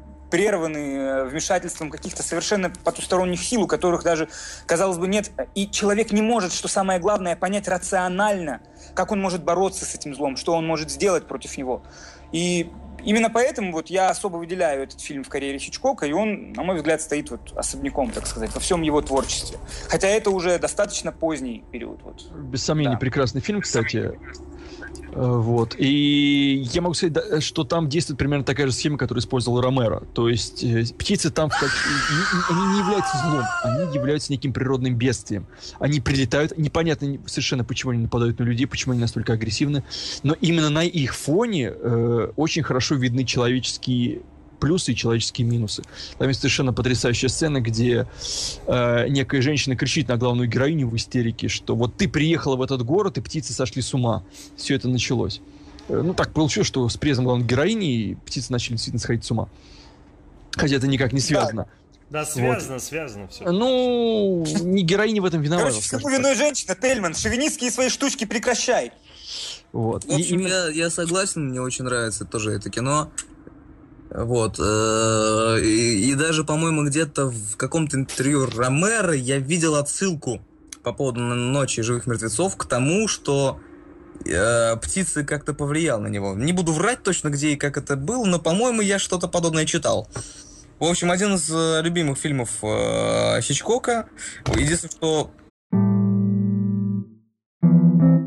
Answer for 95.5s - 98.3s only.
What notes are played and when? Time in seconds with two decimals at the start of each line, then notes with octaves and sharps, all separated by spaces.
95.73 A2 G3 A3
97.63 E3 F3 B3
98.00 E3 C4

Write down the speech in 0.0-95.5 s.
прерваны э, вмешательством каких-то совершенно потусторонних сил, у которых даже, казалось бы, нет. И человек не может, что самое главное, понять рационально, как он может бороться с этим злом, что он может сделать против него. И именно поэтому вот я особо выделяю этот фильм в карьере Хичкока, и он, на мой взгляд, стоит вот особняком, так сказать, во всем его творчестве. Хотя это уже достаточно поздний период. Вот. Без сомнений, да. прекрасный фильм, кстати. Э, вот. И я могу сказать, что там действует примерно такая же схема, которую использовал Ромеро. То есть э, птицы там они не являются злом, они являются неким природным бедствием. Они прилетают, непонятно совершенно, почему они нападают на людей, почему они настолько агрессивны, но именно на их фоне э, очень хорошо видны человеческие плюсы и человеческие минусы. Там есть совершенно потрясающая сцена, где э, некая женщина кричит на главную героиню в истерике, что вот ты приехала в этот город, и птицы сошли с ума. Все это началось. Э, ну, так получилось, что с приездом главной героини птицы начали действительно сходить с ума. Хотя это никак не связано. Да. Да, связано, вот. связано все. Ну, не героиня в этом виновата. Короче, всему виной женщина, Тельман, шовинистские свои штучки прекращай. Вот. В общем, и, я, я согласен, мне очень нравится тоже это кино. Вот. Э, и, даже, по-моему, где-то в каком-то интервью Ромеро я видел отсылку по поводу «Ночи живых мертвецов» к тому, что э, птицы как-то повлиял на него. Не буду врать точно, где и как это было, но, по-моему, я что-то подобное читал. В общем, один из э, любимых фильмов э, Хичкока. Единственное, что